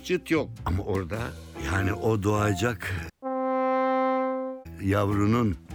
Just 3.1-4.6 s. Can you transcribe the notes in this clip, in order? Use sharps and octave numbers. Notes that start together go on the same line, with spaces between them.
C4